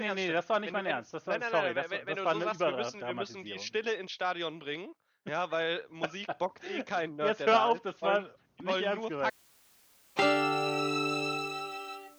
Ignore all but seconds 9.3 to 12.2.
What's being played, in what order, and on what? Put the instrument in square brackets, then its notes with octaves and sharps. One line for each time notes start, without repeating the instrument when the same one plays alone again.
[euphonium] D3 [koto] D4 F5 [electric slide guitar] G4 [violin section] E6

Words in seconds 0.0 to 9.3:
nee, Ernst, nee, das war nicht mein du, Ernst. Das war, nein, nein, sorry, nein, das, wenn, das wenn du war so sagst, wir müssen, wir müssen die. Stille ins Stadion bringen, ja, weil Musik bockt eh kein Nerd. Jetzt hör auf, das war die wollen nur gemeint.